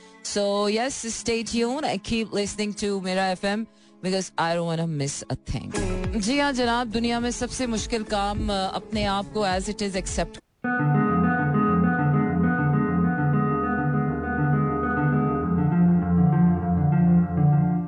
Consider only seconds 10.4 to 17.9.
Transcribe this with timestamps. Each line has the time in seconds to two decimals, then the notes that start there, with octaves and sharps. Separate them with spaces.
10.64 B3
10.79 D3
10.95 G#3
11.09 F2
11.24 B3
11.39 D3
11.54 G#3
11.68 F2
11.84 B3
11.99 D3
12.14 G#3
12.28 F2
12.43 B3
12.58 D3
12.73 G#3
12.88 F2
13.04 B3
13.18 D3
13.33 G#3
13.48 D#2
13.63 B3
13.78 D3
13.93 G#3
14.08 D#2
14.23 B3
14.38 D3
14.53 G#3
14.68 D#2
14.83 B3
14.97 D3
15.12 G#3
15.28 D#2
15.42 F2
15.58 D3
15.72 F3
15.88 F2
16.02 F2
16.17 D3
16.33 F3
16.48 F2
16.62 F2
16.77 D3
16.92 F3
17.07 F2
17.22 F2
17.37 D3
17.52 F3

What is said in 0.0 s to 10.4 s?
So yes, stay tuned and keep listening to Mera FM because I don't want to miss a thing. जी हाँ जनाब दुनिया में सबसे मुश्किल काम अपने आप को एज इट इज़ एक्सेप्ट